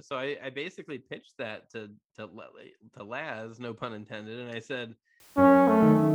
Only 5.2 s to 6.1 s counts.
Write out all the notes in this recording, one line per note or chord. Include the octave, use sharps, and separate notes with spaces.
F#2 C#4
A3
D#3